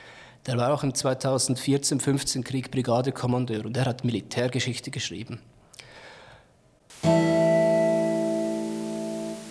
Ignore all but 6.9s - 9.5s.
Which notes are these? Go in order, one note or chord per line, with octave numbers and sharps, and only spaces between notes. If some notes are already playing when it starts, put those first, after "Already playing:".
E3 G3 A3 E4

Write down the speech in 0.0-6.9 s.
Der war auch im 2014-15 Krieg Brigadekommandeur und er hat Militärgeschichte geschrieben.